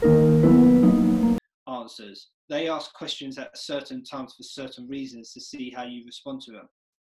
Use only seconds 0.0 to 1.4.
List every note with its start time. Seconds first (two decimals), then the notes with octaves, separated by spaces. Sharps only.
0.02 D#3 A#3 D#4 A#4
0.43 F#3 B3 E4 B4
0.83 F#3 A#3 D#4
1.23 A#3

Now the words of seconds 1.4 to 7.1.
answers. They ask questions at certain times for certain reasons to see how you respond to them.